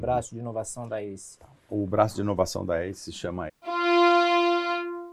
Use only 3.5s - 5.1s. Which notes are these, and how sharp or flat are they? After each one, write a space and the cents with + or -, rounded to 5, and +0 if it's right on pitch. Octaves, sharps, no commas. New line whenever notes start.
F4 -15